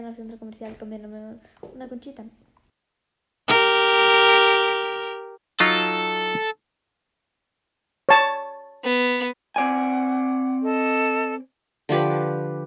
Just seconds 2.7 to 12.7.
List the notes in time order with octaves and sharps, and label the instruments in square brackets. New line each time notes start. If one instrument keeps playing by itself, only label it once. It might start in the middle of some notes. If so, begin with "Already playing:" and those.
[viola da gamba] G4 A#4
[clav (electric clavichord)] F#3 D#4 F4 [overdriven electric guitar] A4
[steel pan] C#5 A5
[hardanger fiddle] B3
[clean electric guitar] C4 D5 G#5 [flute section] F#5
[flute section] A4 D#5
[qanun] D3 F3 G4 B4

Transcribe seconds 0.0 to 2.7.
el centro comercial, comiéndome una conchita.